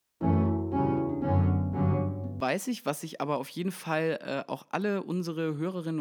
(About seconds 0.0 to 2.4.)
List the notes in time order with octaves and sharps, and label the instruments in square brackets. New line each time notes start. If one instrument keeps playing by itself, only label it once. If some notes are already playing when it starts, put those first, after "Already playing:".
[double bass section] F#2 E3 A3 C#4 [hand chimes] E4
[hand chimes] F#4
E4
[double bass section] E2 C#3 G3 C#4 [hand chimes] F#4
[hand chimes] E4
E4
D4
[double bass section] F#2 D3 F#3 C#4 [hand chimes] B3
[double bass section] G2 D3 F#3 C#4
[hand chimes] B3